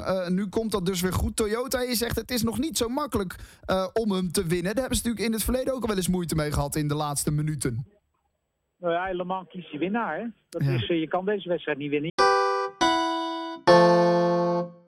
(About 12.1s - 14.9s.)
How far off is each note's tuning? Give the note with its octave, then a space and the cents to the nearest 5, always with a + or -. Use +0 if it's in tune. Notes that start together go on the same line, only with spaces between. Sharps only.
G4 +0 B4 +10
E4 +0 F#5 -5 B5 +0
F3 -10 A3 +0 A4 +0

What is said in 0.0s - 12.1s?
Eh, nu komt dat dus weer goed. Toyota, je zegt het is nog niet zo makkelijk om hem te winnen. Daar hebben ze natuurlijk in het verleden ook al wel eens moeite mee gehad in de laatste minuten. Nou ja, Le Mans kiest je winnaar. Hè? Dat Ja. is, je kan deze wedstrijd niet winnen.